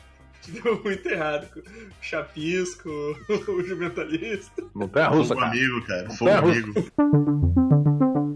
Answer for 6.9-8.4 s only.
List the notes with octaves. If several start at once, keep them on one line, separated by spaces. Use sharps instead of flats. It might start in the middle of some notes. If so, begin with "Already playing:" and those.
D4
D3
D3
F2
C4
D3
D3
C4
D3